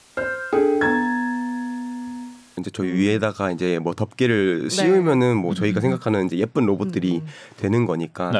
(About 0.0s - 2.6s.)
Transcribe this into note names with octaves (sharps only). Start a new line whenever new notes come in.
C5 F6 G6
D4 G#4 A4 G5
B3 A#5 G#6 A6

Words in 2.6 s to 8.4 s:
이제 저희 위에다가 이제 뭐 덮개를 씌우면은 뭐 저희가 생각하는 이제 예쁜 로봇들이 음. 되는 거니까 네.